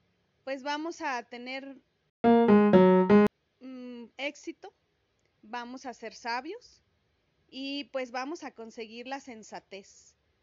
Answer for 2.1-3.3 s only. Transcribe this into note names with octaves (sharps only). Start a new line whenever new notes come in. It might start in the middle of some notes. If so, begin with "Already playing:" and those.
A#3
G#3
F#3
G#3